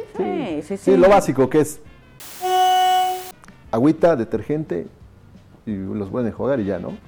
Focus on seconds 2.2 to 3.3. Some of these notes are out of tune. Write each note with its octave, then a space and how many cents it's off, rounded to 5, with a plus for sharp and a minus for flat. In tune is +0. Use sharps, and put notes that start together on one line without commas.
F#4 -5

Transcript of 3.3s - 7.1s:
agüita, detergente y los pueden enjuagar y ya, ¿no?